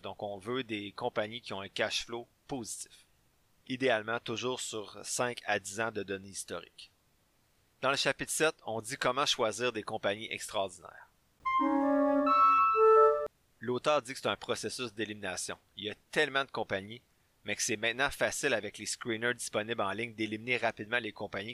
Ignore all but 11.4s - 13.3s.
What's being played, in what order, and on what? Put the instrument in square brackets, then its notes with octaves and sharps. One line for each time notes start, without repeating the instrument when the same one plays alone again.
[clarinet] C6
[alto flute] C#4 [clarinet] D#4
[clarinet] D5
[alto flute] C#6 [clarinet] E6
[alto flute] A4
[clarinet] D5